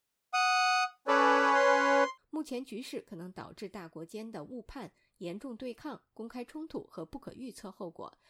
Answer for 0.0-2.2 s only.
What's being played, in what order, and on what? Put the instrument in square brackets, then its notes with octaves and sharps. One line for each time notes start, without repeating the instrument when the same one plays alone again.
[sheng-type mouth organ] F#5 D#6
[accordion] C#4 B4 C#5 [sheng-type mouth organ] A4 D5
[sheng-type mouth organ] C6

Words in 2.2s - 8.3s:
目前局势可能导致大国间的误判、严重对抗、公开冲突和不可预测后果。